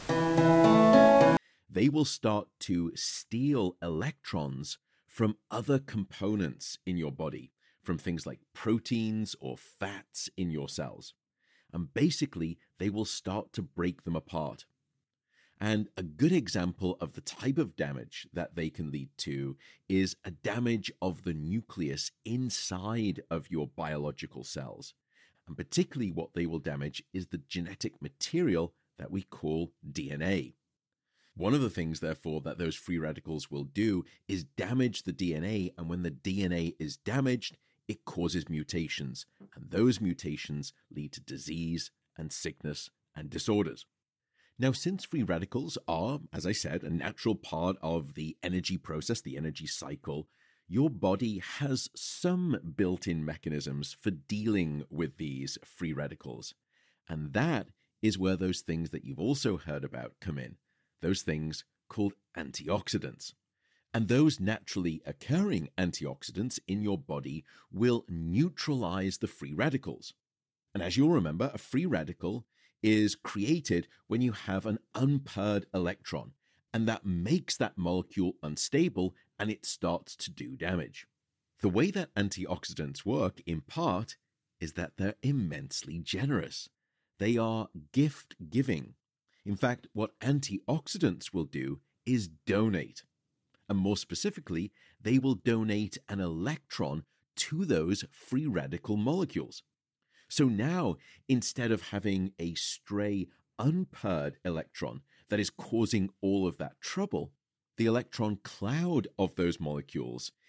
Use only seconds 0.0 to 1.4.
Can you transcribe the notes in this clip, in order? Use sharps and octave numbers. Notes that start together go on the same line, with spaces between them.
E3
E3
A3
C#4
E3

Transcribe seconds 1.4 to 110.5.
They will start to steal electrons from other components in your body, from things like proteins or fats in your cells. And basically, they will start to break them apart. And a good example of the type of damage that they can lead to is a damage of the nucleus inside of your biological cells. And particularly, what they will damage is the genetic material that we call DNA. One of the things, therefore, that those free radicals will do is damage the DNA. And when the DNA is damaged, it causes mutations, and those mutations lead to disease and sickness and disorders. Now, since free radicals are, as I said, a natural part of the energy process, the energy cycle, your body has some built in mechanisms for dealing with these free radicals. And that is where those things that you've also heard about come in, those things called antioxidants. And those naturally occurring antioxidants in your body will neutralize the free radicals. And as you'll remember, a free radical is created when you have an unpaired electron, and that makes that molecule unstable and it starts to do damage. The way that antioxidants work, in part, is that they're immensely generous. They are gift giving. In fact, what antioxidants will do is donate and more specifically, they will donate an electron to those free radical molecules. So now, instead of having a stray unpaired electron that is causing all of that trouble, the electron cloud of those molecules